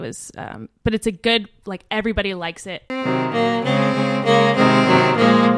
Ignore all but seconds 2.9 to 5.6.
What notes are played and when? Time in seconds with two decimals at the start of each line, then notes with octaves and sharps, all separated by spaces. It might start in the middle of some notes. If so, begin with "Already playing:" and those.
Already playing: C4
3.02 C3 D#3 F#3
3.32 A#2 F#3 A#3
3.63 C#3 G#3 C4
3.94 C#3 G#3
4.24 C#3 G#3 A#3
4.56 C3 D#3 G#3 C4
4.86 C3 D#3 F#3
5.16 A#2 F3 G#3 A#3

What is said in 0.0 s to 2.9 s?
was um but it's a good like everybody likes it